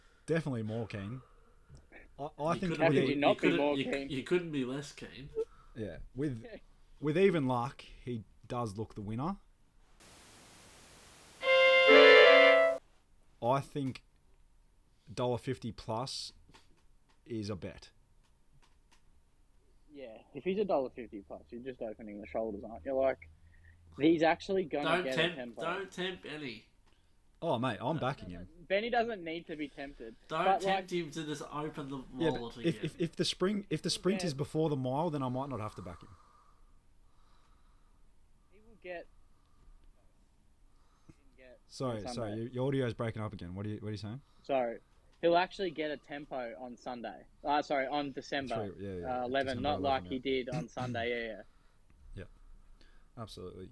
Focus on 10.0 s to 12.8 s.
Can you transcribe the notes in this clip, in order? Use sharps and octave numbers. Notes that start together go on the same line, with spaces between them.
C5 F5
C#4 A4 B4 D5
E5